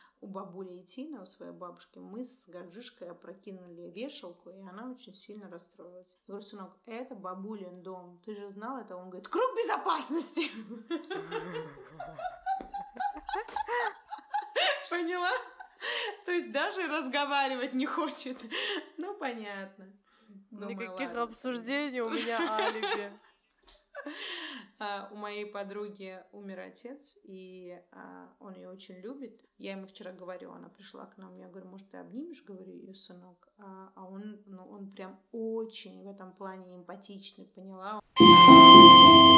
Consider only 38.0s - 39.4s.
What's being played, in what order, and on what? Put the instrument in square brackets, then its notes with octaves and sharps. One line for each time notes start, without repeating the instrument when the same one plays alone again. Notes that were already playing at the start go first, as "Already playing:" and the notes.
[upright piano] F3 [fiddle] C6
[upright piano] C4 E4
F3
C4 E4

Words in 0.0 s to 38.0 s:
у бабули Тина, у своей бабушки, мы с Гаджишкой опрокинули вешалку, и она очень сильно расстроилась. Я говорю, сынок, это бабулин дом, ты же знал это? Он говорит, круг безопасности! Поняла? То есть даже разговаривать не хочет. Ну, понятно. Никаких обсуждений у меня алиби. А, у моей подруги умер отец, и а, он ее очень любит. Я ему вчера говорю, она пришла к нам, я говорю, может, ты обнимешь, говорю, ее сынок? А, а он, ну, он прям очень в этом плане эмпатичный, поняла?